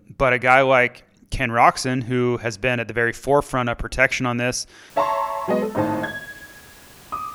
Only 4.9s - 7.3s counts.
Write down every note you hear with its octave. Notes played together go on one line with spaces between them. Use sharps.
C#5 E5 A5 A#5 C6 C#6
F#3 G#3 B3 D#5
A4
G#1 A2 D#4 C5 D#5 A5
G#6
D6 D#6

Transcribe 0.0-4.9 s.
But a guy like Ken Roczen, who has been at the very forefront of protection on this,